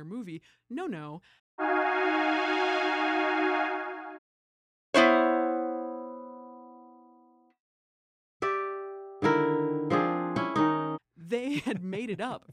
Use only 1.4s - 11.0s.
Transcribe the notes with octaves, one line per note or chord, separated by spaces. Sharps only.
D#4 F#4 F5 G#5
B3 E4 C5 C#5
G4 D5 E5
D3 D#3 E4 A#4
F3 C4 D4 G#4
C#4 E4
D#3 C#4 D#4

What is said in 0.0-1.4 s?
movie. No, no